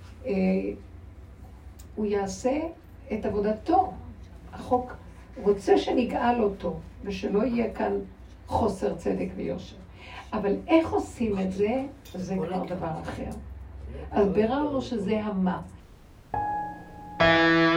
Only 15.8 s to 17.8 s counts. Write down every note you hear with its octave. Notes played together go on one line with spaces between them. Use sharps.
G#5
E3 E5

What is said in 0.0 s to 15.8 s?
אה, הוא יעשה את עבודתו. החוק רוצה שנגאל אותו, ושלא יהיה כאן חוסר צדק ויושר. אבל איך עושים את זה, זה כבר דבר אחר. אז ביררנו שזה המה.